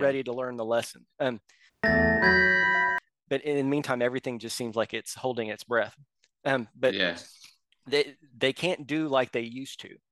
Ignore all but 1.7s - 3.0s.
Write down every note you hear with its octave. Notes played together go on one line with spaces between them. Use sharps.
E2 A3 A6 A#6
F#3 B5 G6 G#6 A#6
F5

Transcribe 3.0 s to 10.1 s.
but in the meantime, everything just seems like it's holding its breath. Um, but yeah. they they can't do like they used to.